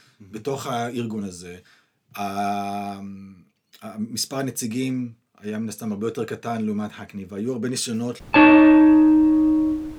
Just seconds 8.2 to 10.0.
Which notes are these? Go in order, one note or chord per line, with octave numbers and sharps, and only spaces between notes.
D#4 C#5 A5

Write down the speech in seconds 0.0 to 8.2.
בתוך הארגון הזה. המספר הנציגים היה מן הסתם הרבה יותר קטן לעומת הקני, והיו הרבה ניסיונות